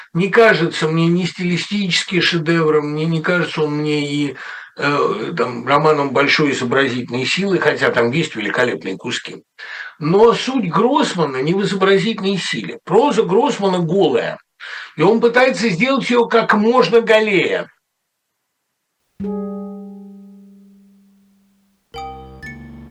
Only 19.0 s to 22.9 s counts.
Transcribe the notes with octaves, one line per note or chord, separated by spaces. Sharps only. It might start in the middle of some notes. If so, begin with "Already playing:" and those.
G3 G#4
C2 A#4 G5 D#6
C#2 A#3 A6 C#7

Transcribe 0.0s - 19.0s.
не кажется мне ни стилистически шедевром, мне не кажется он мне и э, там, романом большой изобразительной силы, хотя там есть великолепные куски. Но суть Гроссмана не в изобразительной силе. Проза Гроссмана голая, и он пытается сделать ее как можно голее–